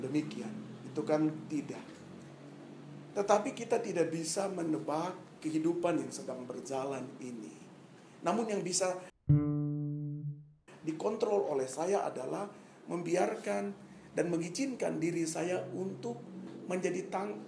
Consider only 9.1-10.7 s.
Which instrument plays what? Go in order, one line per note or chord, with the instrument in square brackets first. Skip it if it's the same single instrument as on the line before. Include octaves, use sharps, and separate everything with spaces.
[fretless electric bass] D3